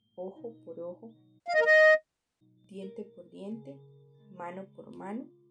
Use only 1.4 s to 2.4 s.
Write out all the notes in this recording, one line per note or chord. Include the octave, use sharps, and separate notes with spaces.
F5
D#5
A#4
D#5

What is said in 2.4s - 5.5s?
diente por diente, mano por mano,